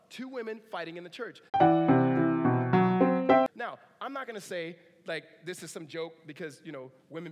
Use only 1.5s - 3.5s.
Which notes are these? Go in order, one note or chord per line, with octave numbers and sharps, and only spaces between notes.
G5
E3 D5 F#5
C3
E3
B2
F#3
C4
C4 E5 G5